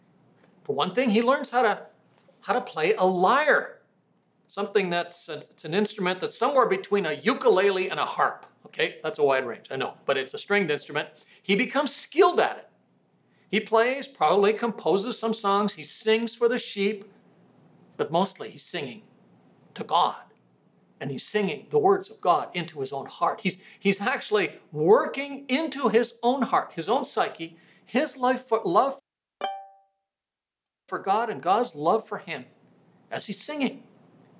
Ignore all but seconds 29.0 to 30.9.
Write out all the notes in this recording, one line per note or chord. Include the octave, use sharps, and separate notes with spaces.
D5 G5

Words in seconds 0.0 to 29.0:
For one thing, he learns how to, how to play a lyre something that's it's an instrument that's somewhere between a ukulele and a harp. Okay, that's a wide range, I know, but it's a stringed instrument. He becomes skilled at it. He plays, probably composes some songs, he sings for the sheep, but mostly he's singing to God. And he's singing the words of God into his own heart. He's, he's actually working into his own heart, his own psyche, his life for, love